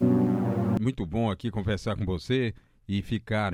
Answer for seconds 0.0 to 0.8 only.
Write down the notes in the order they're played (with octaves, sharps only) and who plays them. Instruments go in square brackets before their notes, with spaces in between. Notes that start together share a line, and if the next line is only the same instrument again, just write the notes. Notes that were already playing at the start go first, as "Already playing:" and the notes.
Already playing: [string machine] G2 [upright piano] B2 F#3 C#4
[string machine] A#2